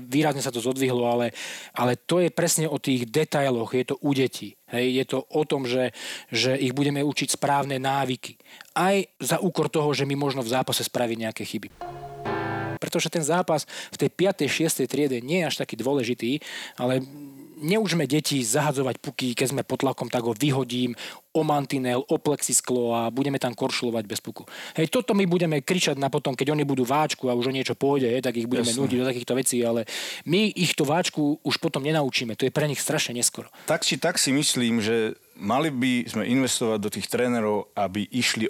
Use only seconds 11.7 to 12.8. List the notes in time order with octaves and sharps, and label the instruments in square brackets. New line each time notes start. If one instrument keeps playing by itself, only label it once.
[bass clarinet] C#3 [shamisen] F4
[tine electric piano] A2 [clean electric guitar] E3 G3 B3 [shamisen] G4 G#4 C5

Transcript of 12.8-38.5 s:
Pretože ten zápas v tej 5. 6. triede nie je až taký dôležitý, ale neučme deti zahadzovať puky, keď sme pod tlakom, tak ho vyhodím, o mantinel, o plexisklo a budeme tam koršulovať bez puku. Hej, toto my budeme kričať na potom, keď oni budú váčku a už o niečo pôjde, hej, tak ich budeme Jasne. nútiť do takýchto vecí, ale my ich to váčku už potom nenaučíme, to je pre nich strašne neskoro. Tak či tak si myslím, že mali by sme investovať do tých trénerov, aby išli